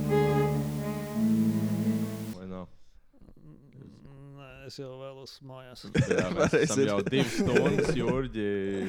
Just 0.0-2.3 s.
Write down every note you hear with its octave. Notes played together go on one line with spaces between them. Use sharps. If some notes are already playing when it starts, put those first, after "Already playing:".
Already playing: D2 D3 G#3
G#4
G#3
A2 E3 G#3 A3
A3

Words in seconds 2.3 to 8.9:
Vai nav? Nē, es jau vēlos mājās. Jā, mēs esam jau divas stundas, Jurģi.